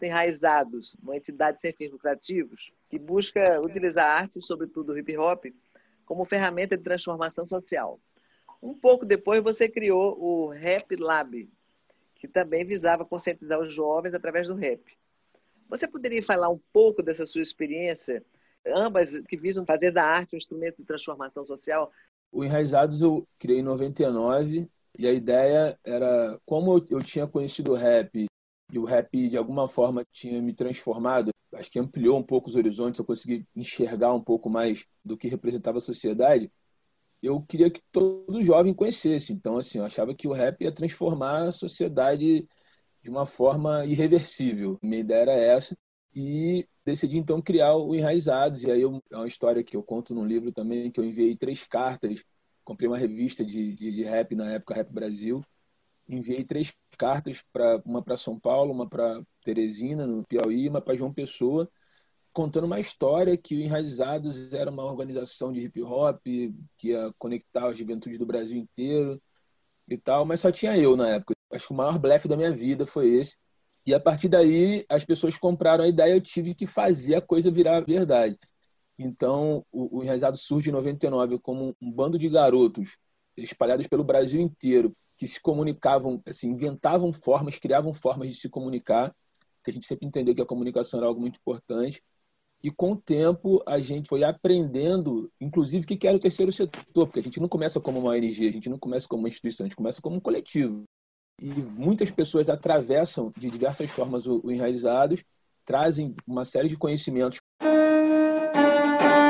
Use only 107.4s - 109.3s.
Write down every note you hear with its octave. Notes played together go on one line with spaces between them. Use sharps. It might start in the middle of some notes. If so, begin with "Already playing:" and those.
D#4
D#4
D4
D4